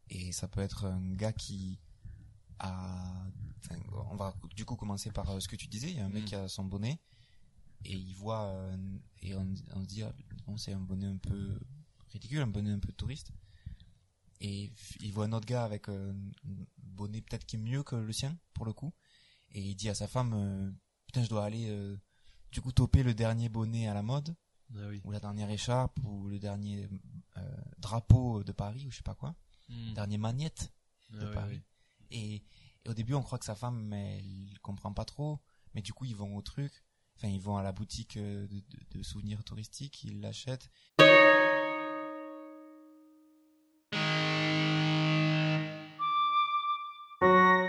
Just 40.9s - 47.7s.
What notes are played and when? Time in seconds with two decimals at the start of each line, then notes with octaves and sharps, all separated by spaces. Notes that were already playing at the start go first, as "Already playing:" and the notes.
40.99 D#4 C#5 D#5
43.93 D#3 G#3
45.99 D6
47.22 F#3 F#4 A#6